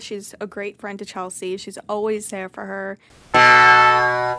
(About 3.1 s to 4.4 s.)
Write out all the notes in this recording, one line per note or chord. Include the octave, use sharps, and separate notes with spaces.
B2 A4